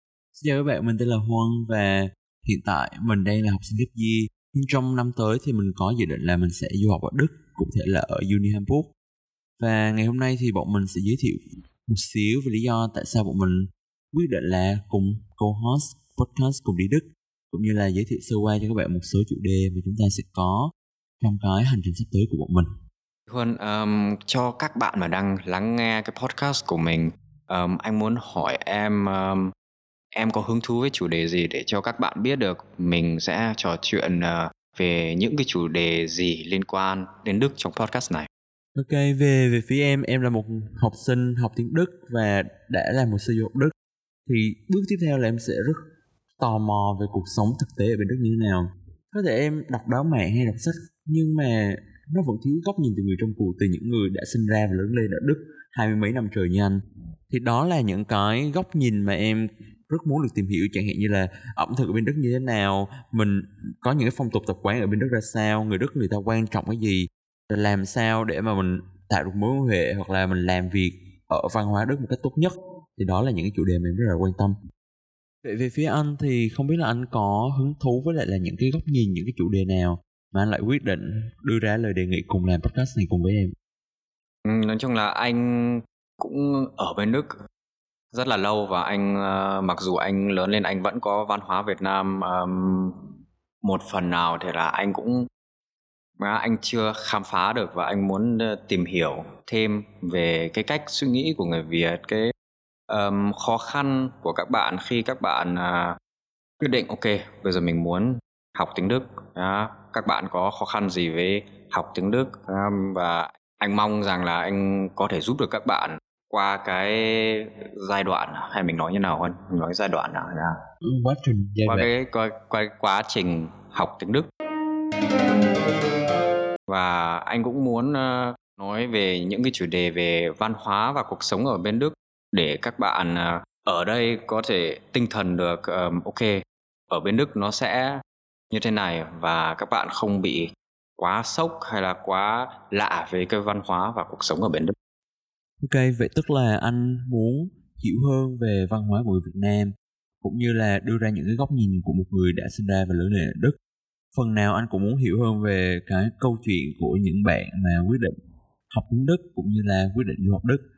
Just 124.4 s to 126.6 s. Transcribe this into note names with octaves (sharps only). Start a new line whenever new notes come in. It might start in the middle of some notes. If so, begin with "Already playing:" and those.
Already playing: D#4
D#4
D4
C4
B3
G#3
G3
D#3
D#3
D3
F3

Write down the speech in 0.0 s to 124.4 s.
Xin chào các bạn, mình tên là Huân và hiện tại mình đang là học sinh cấp Di nhưng trong năm tới thì mình có dự định là mình sẽ du học ở Đức cụ thể là ở Uni Hamburg và ngày hôm nay thì bọn mình sẽ giới thiệu một xíu về lý do tại sao bọn mình quyết định là cùng co-host podcast cùng đi Đức cũng như là giới thiệu sơ qua cho các bạn một số chủ đề mà chúng ta sẽ có trong cái hành trình sắp tới của bọn mình. Huân, um, cho các bạn mà đang lắng nghe cái podcast của mình, um, anh muốn hỏi em um, em có hứng thú với chủ đề gì để cho các bạn biết được mình sẽ trò chuyện à, về những cái chủ đề gì liên quan đến Đức trong podcast này. Ok, về về phía em, em là một học sinh học tiếng Đức và đã là một sư du học Đức. Thì bước tiếp theo là em sẽ rất tò mò về cuộc sống thực tế ở bên Đức như thế nào. Có thể em đọc báo mạng hay đọc sách nhưng mà nó vẫn thiếu góc nhìn từ người trong cuộc, từ những người đã sinh ra và lớn lên ở Đức hai mươi mấy năm trời như anh. Thì đó là những cái góc nhìn mà em rất muốn được tìm hiểu chẳng hạn như là ẩm thực ở bên Đức như thế nào mình có những cái phong tục tập quán ở bên Đức ra sao người Đức người ta quan trọng cái gì rồi làm sao để mà mình tạo được mối quan hệ hoặc là mình làm việc ở văn hóa Đức một cách tốt nhất. Thì đó là những cái chủ đề mình rất là quan tâm. Vậy về phía anh thì không biết là anh có hứng thú với lại là những cái góc nhìn những cái chủ đề nào mà anh lại quyết định đưa ra lời đề nghị cùng làm podcast này cùng với em? Ừ, nói chung là anh cũng ở bên Đức rất là lâu và anh uh, mặc dù anh lớn lên anh vẫn có văn hóa Việt Nam um, một phần nào thì là anh cũng mà anh chưa khám phá được và anh muốn ờ, tìm hiểu thêm về cái cách suy nghĩ của người Việt cái um, khó khăn của các bạn khi các bạn uh, quyết định ok bây giờ mình muốn học tiếng Đức. Uh, các bạn có khó khăn gì với học tiếng Đức? Um, và anh mong rằng là anh có thể giúp được các bạn qua cái giai đoạn hay mình nói như nào hơn? Mình nói giai đoạn nào là ừ, quá trình qua cái qua, qua quá trình học tiếng Đức.